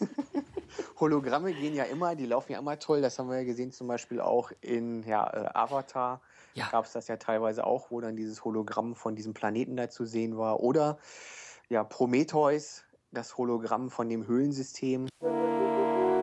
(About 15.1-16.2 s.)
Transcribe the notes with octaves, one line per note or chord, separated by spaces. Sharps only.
D3 A#3 E4 B4
B4
G4
G4
F#4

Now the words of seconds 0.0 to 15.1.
Hologramme gehen ja immer, die laufen ja immer toll. Das haben wir ja gesehen, zum Beispiel auch in ja, äh, Avatar. Ja. Gab es das ja teilweise auch, wo dann dieses Hologramm von diesem Planeten da zu sehen war. Oder ja, Prometheus, das Hologramm von dem Höhlensystem.